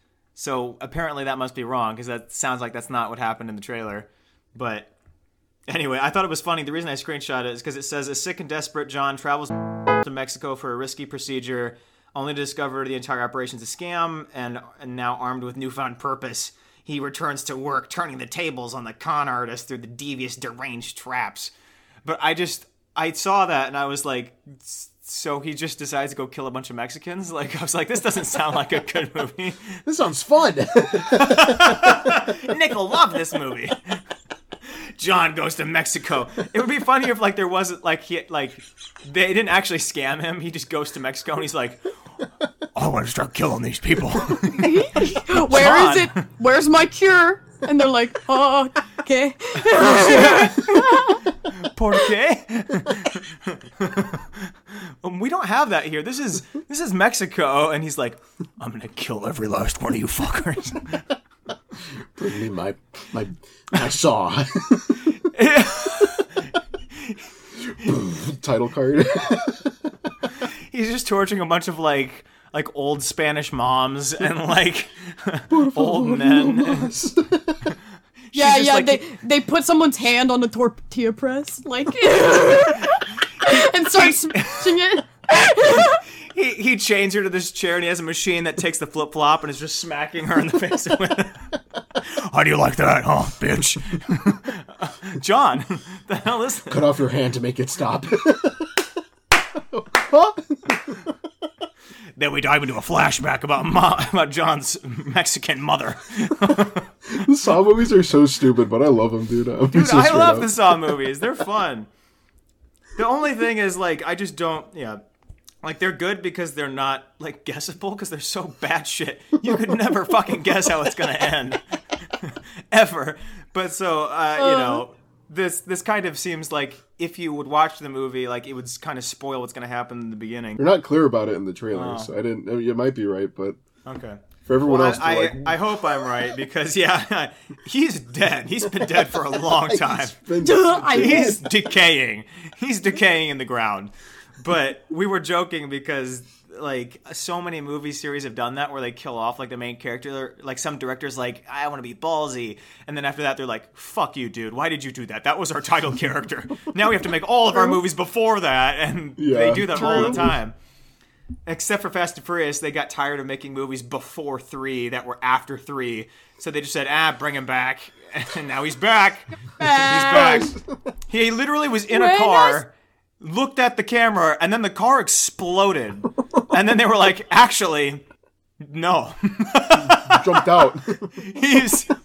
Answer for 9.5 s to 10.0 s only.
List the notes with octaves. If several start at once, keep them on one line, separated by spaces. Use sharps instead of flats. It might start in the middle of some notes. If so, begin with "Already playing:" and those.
Already playing: A2 E3
A2 G#4 B4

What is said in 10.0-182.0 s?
to mexico for a risky procedure only to discover the entire operation's a scam and, and now armed with newfound purpose. He returns to work turning the tables on the con artist through the devious deranged traps. But i just i saw that and i was like "S- so he just decides to go kill a bunch of mexicans? Like i was like this doesn't sound like a good movie. This sounds fun. nick will love this movie. John goes to mexico. It would be funny if like there wasn't like he like they didn't actually scam him. He just goes to mexico and he's like i want to start killing these people. Where is it? Where's my cure? And they're like, oh, okay. Por qué? um, we don't have that here. This is this is Mexico, and he's like, I'm gonna kill every last one of you fuckers. Bring me my my my saw. Title card. he's just torturing a bunch of like like old Spanish moms and like old men. Yeah, yeah. like- they they put someone's hand on the tortilla press, like, and start smashing it. He he chains her to this chair, and he has a machine that takes the flip flop and is just smacking her in the face. How do you like that, huh, bitch? John, the hell is this? Cut off your hand to make it stop. Then we dive into a flashback about Ma- about John's Mexican mother. the Saw movies are so stupid, but I love them, dude. I'm Dude, so I love up. the Saw movies. They're fun. The only thing is, like, I just don't. Yeah, like they're good because they're not like guessable because they're so bad shit. You could never fucking guess how it's gonna end, ever. But so uh, you know, this this kind of seems like if you would watch the movie, like it would kind of spoil what's gonna happen in the beginning. You're not clear about it in the trailer, Oh. so I didn't. I mean, you might be right, but Okay. for everyone Well, else, I, like, I, I hope I'm right because yeah, he's dead. He's been dead for a long time. He's decaying. He's decaying in the ground. But we were joking because like so many movie series have done that where they kill off like the main character. Like some directors like I want to be ballsy, and then after that they're like, "Fuck you, dude! Why did you do that? That was our title character. Now we have to make all of our movies before that," and they do that all the time. Except for Fast and Furious, they got tired of making movies before three that were after three, so they just said, "Ah, bring him back." And now he's back. He's back. He literally was in a Bring car, looked at the camera, and then the car exploded. and then they were like, "Actually, no, jumped out. he's